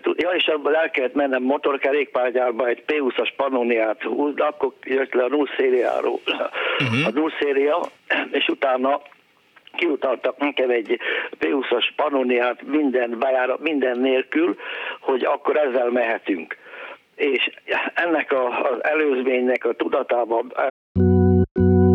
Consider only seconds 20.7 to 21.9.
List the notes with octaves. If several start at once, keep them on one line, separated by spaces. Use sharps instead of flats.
F#2 F#3 B3 F#4
F#2 F#3 B3 F#4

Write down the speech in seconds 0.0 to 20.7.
ja, és abban el kellett mennem motorkerékpárgyárba egy P20-as Pannoniát akkor jött le a null szériáról. Uh-huh. A null széria, és utána kiutaltak nekem egy P20-as Pannoniát minden bejárat, minden nélkül, hogy akkor ezzel mehetünk és ennek a, az előzménynek a tudatában